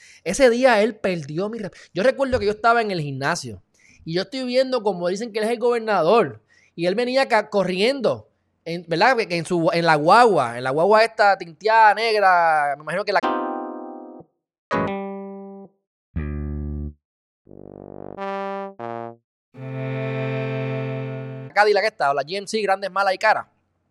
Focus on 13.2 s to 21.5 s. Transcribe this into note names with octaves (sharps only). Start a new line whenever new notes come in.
B3 C4 D#4 F4 G4
A1 F#2 G#3 B4 C#5 D#5
G3
D2
G1
G3
A#2
C3 A3